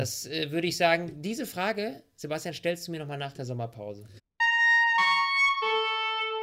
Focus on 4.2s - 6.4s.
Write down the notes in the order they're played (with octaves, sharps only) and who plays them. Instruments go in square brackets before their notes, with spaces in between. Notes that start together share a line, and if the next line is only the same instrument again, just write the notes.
[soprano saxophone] A#5
C#6
A4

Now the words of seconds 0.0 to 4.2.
Das äh, würde ich sagen, diese Frage, Sebastian, stellst du mir nochmal nach der Sommerpause.